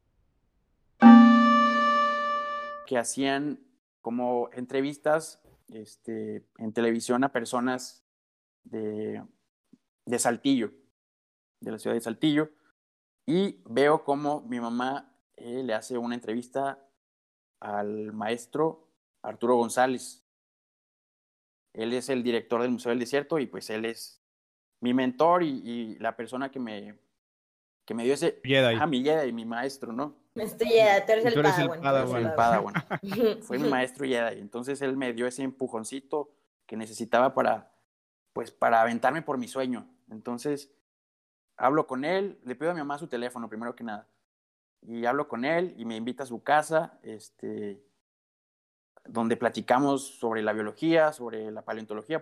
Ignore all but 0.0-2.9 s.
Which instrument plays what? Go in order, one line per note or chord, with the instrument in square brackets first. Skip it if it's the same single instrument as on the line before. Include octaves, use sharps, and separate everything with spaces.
[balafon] A#3 C4 [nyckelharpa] D5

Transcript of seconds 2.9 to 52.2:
que hacían como entrevistas este, en televisión a personas de, de Saltillo, de la ciudad de Saltillo, y veo como mi mamá eh, le hace una entrevista al maestro Arturo González. Él es el director del Museo del Desierto y pues él es mi mentor y, la persona que me, que me dio ese... a mi Jedi, mi maestro, ¿no? Maestro Jedi, tú eres el Padawan. El Padawan. Fue mi maestro Jedi. Entonces él me dio ese empujoncito que necesitaba para, pues, para aventarme por mi sueño. Entonces, hablo con él, le pido a mi mamá su teléfono primero que nada. Y hablo con él y me invita a su casa, este, donde platicamos sobre la biología, sobre la paleontología,